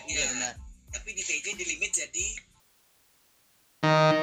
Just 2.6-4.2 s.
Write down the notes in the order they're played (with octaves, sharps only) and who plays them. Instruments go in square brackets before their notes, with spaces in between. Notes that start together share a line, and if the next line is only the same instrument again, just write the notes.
[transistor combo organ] D#3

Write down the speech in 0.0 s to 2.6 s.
Iya. benar. Tapi di TJ di limit jadi